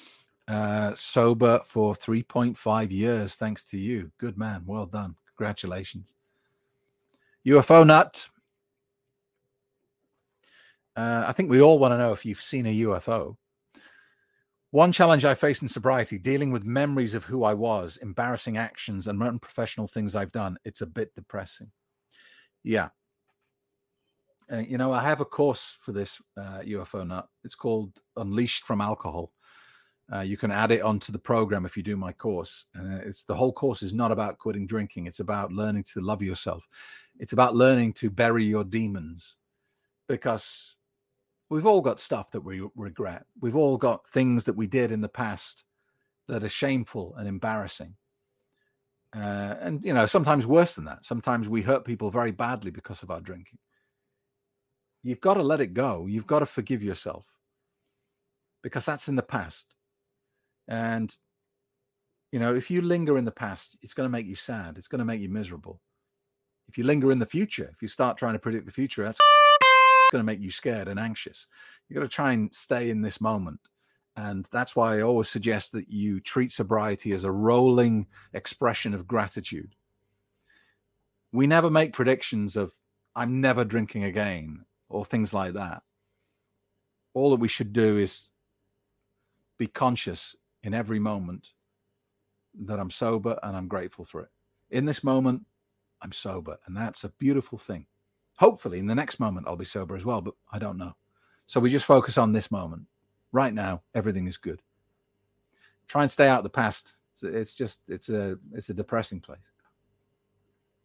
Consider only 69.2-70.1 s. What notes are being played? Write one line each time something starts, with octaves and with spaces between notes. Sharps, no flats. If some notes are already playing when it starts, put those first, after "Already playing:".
Already playing: D5
C5